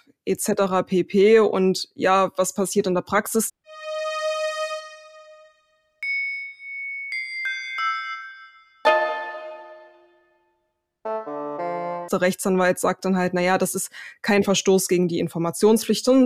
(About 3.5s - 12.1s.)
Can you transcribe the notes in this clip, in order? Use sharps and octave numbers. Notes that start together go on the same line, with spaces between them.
D#5
C#7
C7
G6
E6
F4 D#5 A5
A3
D3
F3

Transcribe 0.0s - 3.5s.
etc. pp. Und ja, was passiert in der Praxis?